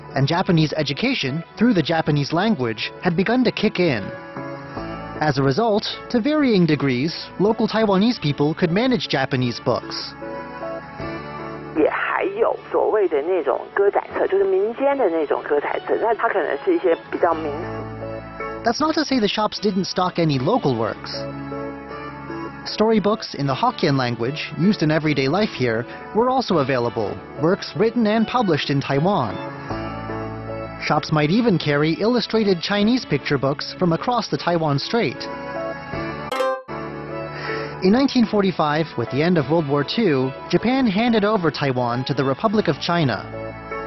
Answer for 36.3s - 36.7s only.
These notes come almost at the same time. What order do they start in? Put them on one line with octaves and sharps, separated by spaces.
C4 G4 C5